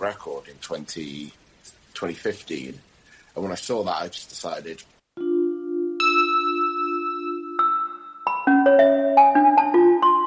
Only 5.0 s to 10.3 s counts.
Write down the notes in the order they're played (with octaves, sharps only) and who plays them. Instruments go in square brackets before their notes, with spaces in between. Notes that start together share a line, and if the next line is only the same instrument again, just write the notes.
[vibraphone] D4 F4
[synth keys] E6
[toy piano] E6
B5
C#4
C#5
E5
G#5
D4
A5
F4
C6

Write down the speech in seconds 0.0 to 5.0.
record in 20, 2015. And when I saw that, I just decided